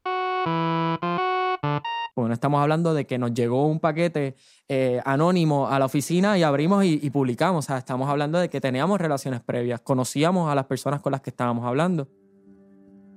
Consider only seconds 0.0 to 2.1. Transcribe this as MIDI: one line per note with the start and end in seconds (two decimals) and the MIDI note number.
0.06 0.45 66
0.46 0.95 52
1.02 1.17 53
1.18 1.55 66
1.63 1.78 50
1.85 2.06 82